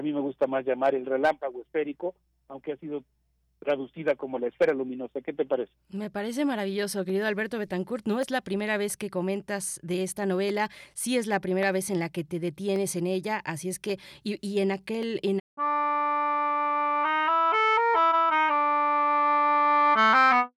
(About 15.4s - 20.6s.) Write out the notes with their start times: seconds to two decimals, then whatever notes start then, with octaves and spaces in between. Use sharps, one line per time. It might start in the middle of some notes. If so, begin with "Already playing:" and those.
15.59 D4
17.05 D#4
17.28 E4
17.53 A4
17.77 A#4
17.95 E4
18.13 E4
18.31 D#4
18.49 D4
19.96 A3
20.14 C4
20.32 B3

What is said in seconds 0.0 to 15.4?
a mí me gusta más llamar El relámpago esférico, aunque ha sido traducida como la esfera luminosa. ¿Qué te parece? Me parece maravilloso, querido Alberto Betancourt. No es la primera vez que comentas de esta novela, sí es la primera vez en la que te detienes en ella, así es que, y, en aquel, en